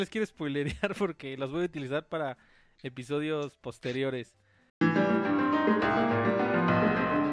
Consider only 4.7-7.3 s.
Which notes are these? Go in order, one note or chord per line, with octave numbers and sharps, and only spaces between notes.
E3
G3
G3
G2
C4
D#4
G#3
C2
A#3
A#2
G3
B3
F3
B1
G#3
C4
D3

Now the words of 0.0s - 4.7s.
les quiero spoilerear porque los voy a utilizar para episodios posteriores.